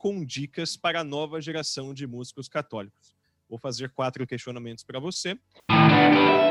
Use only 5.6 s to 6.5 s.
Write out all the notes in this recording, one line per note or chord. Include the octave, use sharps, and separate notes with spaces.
A2 D#3
B3 D4
G4 B4
E5